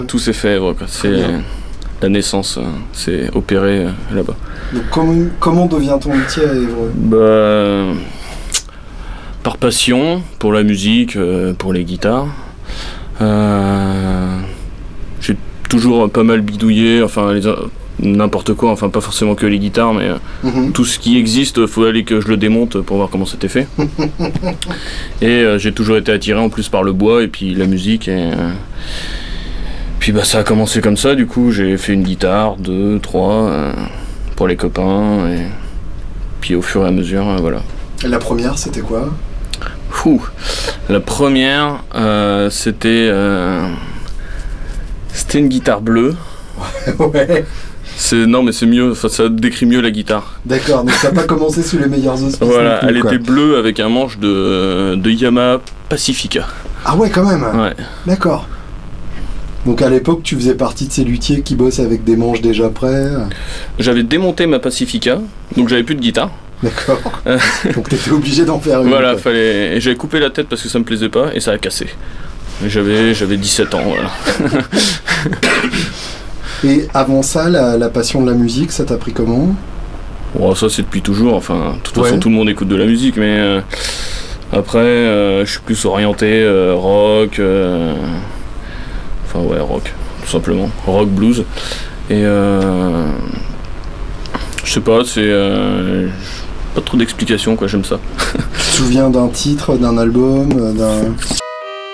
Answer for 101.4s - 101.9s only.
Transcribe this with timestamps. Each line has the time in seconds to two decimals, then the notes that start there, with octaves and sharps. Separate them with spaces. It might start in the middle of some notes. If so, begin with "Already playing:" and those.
Already playing: B4 D#5
101.64 G4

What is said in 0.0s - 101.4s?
tout s'est fait à Évreux. quoi. C'est bien. la naissance, euh, c'est opéré euh, là-bas. Donc, comment, comment devient-on luthier à Évreux Bah, par passion pour la musique, euh, pour les guitares. Euh, j'ai toujours pas mal bidouillé, enfin les- n'importe quoi, enfin pas forcément que les guitares, mais euh, Mhm. tout ce qui existe, faut aller que je le démonte pour voir comment c'était fait. et euh, j'ai toujours été attiré en plus par le bois et puis la musique. Et, euh, puis bah ça a commencé comme ça, du coup j'ai fait une guitare, deux, trois, euh, pour les copains. Et puis au fur et à mesure, voilà. Et La première, c'était quoi? Fou. La première, euh, c'était euh, c'était une guitare bleue. Ouais. C'est non mais c'est mieux, enfin, ça décrit mieux la guitare. D'accord, donc t'as pas commencé sous les meilleurs auspices. Voilà, plus, elle quoi. était bleue avec un manche de, de Yamaha Pacifica. Ah ouais, quand même. Ouais. D'accord. Donc à l'époque, tu faisais partie de ces luthiers qui bossent avec des manches déjà prêts. J'avais démonté ma Pacifica, donc j'avais plus de guitare. D'accord. Euh. Donc t'étais obligé d'en faire une. Voilà, quoi. fallait. Et j'avais coupé la tête parce que ça me plaisait pas et ça a cassé. J'avais j'avais 17 ans, voilà. Et avant ça, la, la passion de la musique, ça t'a pris comment? Bon, ça c'est depuis toujours, enfin, de toute Ouais. façon tout le monde écoute de la musique, mais euh, après euh, je suis plus orienté euh, rock, enfin ouais rock, tout simplement, rock blues, et euh, je sais pas, c'est pas trop d'explications quoi, j'aime ça. Tu te souviens d'un titre, d'un album, euh, d'un.